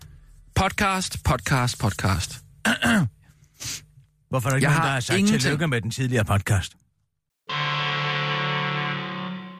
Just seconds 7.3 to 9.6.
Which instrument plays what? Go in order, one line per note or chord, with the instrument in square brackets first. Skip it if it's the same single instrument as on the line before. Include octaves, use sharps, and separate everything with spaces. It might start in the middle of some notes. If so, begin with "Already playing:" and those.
[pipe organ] D3 [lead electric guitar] F#3 C5